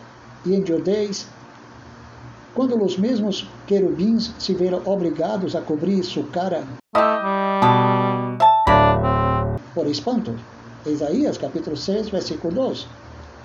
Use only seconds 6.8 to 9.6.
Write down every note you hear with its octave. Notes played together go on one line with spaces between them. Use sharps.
A3 E4 G4 D#5 D#6 E6
G3
B2 B3 A4
E5 A5
D1 A#3 D4 E5 B5
C4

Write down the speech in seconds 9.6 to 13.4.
por espanto. Isaías capítulo 6, versículo 2.